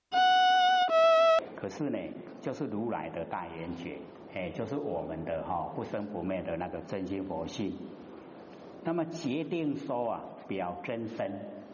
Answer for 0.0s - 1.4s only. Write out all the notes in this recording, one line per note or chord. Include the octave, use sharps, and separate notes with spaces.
F#5
E5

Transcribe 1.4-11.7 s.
可是呢，就是如来的大圆觉，哎，就是我们的哈不生不灭的那个真心佛性。那么决定说啊，表真身，